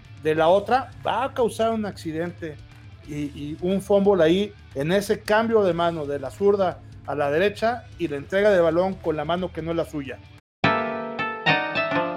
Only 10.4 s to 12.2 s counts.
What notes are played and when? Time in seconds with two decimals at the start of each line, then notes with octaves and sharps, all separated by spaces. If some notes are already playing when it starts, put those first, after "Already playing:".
10.64 A#3 G4 A4 B4 E5
11.19 A4
11.46 D#4 D5 D#5 F#5 A5 A#5
11.75 E5 A5
11.91 F3 D4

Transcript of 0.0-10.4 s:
De la otra, va a causar un accidente y, y un fumble ahí en ese cambio de mano de la zurda a la derecha y la entrega de balón con la mano que no es la suya.